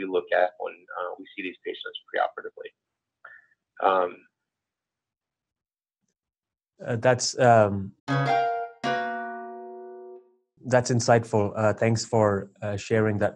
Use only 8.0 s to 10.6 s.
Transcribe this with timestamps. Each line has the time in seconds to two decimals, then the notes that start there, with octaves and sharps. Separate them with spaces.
8.08 C#3 C#4 B4
8.26 A#4 F5 G5
8.84 A#3 F#4 B4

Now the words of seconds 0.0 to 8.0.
look at when we see these patients preoperatively. Um, uh, that's um,